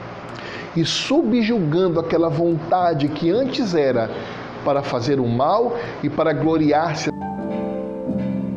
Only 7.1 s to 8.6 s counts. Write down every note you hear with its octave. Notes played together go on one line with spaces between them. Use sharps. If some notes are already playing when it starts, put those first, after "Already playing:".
Already playing: F2 D3 G3 A5
G5
C2 C3 A3 D5
C5
C5
F1 F2 C3 G3